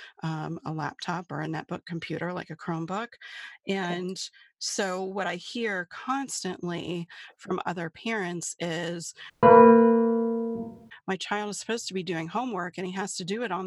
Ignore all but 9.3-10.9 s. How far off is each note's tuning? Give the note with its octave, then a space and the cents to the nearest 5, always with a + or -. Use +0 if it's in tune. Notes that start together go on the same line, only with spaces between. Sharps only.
A#3 -30 B4 -10